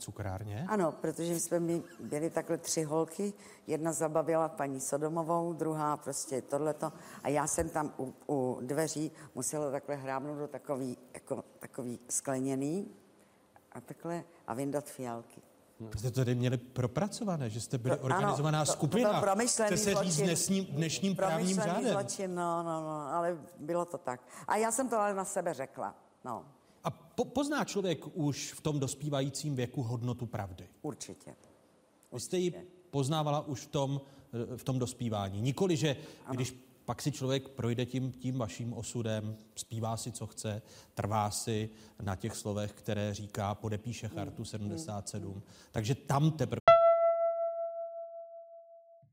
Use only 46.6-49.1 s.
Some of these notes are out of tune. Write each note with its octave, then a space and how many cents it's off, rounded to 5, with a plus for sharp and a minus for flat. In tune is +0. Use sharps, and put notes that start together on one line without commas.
E5 +30